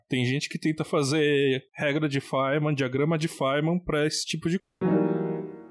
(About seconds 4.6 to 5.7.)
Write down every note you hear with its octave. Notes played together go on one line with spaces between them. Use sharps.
E3 F#3 G3 A#3 D#4